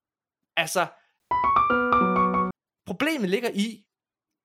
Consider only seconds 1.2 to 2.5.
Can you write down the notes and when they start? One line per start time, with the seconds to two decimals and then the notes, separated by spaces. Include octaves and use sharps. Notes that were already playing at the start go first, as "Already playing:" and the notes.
1.31 B5
1.44 C#6
1.56 D6
1.70 B3 F6
1.92 D6
2.01 F#3
2.16 C#6
2.34 C#6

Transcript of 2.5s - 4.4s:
problemet ligger i,